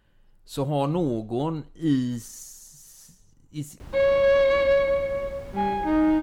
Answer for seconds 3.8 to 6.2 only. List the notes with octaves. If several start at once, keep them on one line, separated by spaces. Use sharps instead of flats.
C#5
G3 G#5
D#4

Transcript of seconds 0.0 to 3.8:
så har någon i, i,